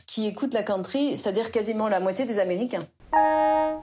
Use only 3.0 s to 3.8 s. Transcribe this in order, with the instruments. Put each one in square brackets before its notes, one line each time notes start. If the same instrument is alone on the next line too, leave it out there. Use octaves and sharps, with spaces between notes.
[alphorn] D#4 [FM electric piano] G#5 A#5